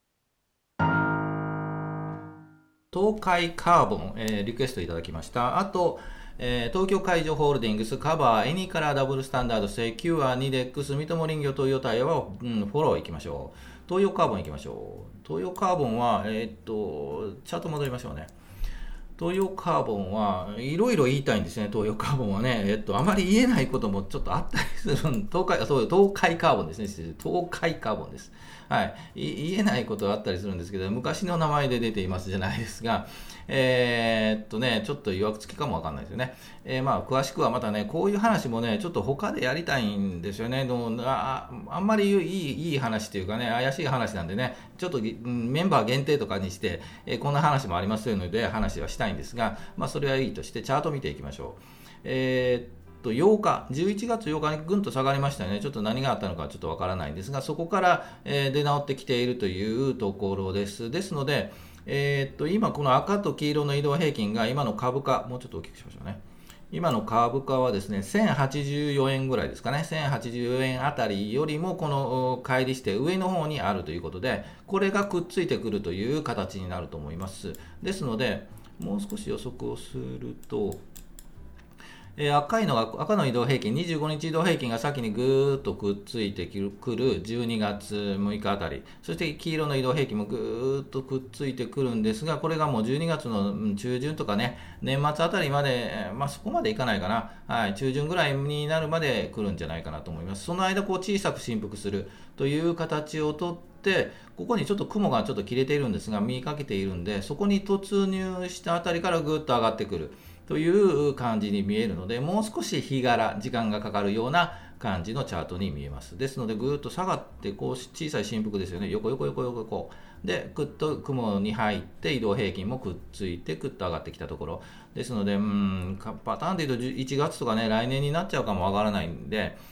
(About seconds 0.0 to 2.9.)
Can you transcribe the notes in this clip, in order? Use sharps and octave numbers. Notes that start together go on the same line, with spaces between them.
G#1 A#5 F6